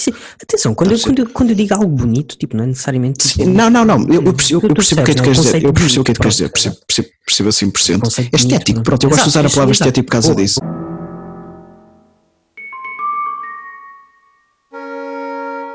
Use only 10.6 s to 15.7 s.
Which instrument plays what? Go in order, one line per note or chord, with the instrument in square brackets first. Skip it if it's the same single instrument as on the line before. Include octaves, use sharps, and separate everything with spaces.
[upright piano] F1 E2 E3
[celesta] C#7
C6
C#7
D6
D6
C#6
A#6
[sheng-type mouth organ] C#4 A#4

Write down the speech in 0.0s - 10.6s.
Sim, Atenção, quando eu, quando, eu, quando eu digo algo bonito, tipo, não é necessariamente. Sim, Não, não, não, eu, eu percebo, eu Tu percebo o que é que tu queres percebes, dizer. Eu percebo o que é que tu queres dizer, percebo, percebo, percebo a 100%. Conceito É estético, pronto, eu gosto de usar a palavra estético por causa disso.